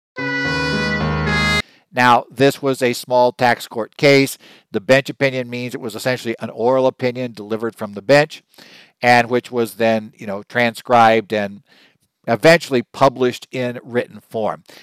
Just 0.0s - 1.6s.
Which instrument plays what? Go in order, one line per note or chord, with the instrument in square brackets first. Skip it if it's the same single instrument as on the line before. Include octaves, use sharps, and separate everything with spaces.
[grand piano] C#3 [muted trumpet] B4
[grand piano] D#2
G#3
D#2
[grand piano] G#3 [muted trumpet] G#4